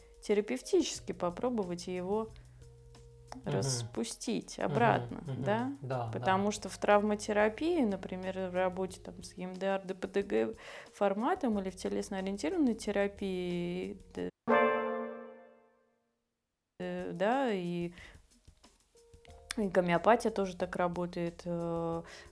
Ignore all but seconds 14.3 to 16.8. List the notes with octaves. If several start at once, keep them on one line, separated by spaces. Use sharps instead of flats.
A#3 A4 C5 D5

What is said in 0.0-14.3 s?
терапевтически попробовать его угу. распустить обратно, угу, угу. да? да? Потому да. что в травматерапии, например, в работе там, с ЕМДР, ДПДГ форматом или в телесно-ориентированной терапии,